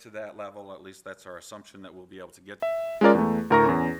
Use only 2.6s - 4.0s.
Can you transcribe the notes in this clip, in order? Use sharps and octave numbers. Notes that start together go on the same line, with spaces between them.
E5
G#3 C#4 F4 A#4 D5
E2 A3
D2 A2 A#4 A#5 C#6 A#6
E2 C#4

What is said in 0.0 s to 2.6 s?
to that level, at least that's our assumption that we'll be able to get